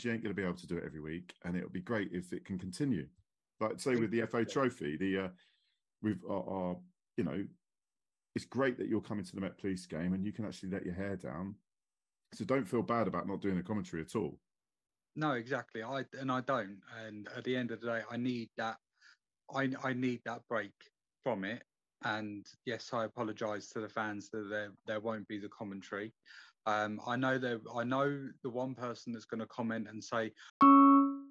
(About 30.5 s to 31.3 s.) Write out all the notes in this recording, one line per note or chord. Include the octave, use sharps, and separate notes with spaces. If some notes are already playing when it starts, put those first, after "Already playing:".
C#4 C#6 E6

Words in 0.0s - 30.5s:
you ain't going to be able to do it every week, and it'll be great if it can continue. Like say with the FA Trophy, the uh, with our, our, you know, it's great that you're coming to the Met Police game and you can actually let your hair down. So don't feel bad about not doing the commentary at all. No, exactly. I and I don't. And at the end of the day, I need that. I I need that break from it. And yes, I apologise to the fans that there there won't be the commentary. Um, I know there. I know the one person that's going to comment and say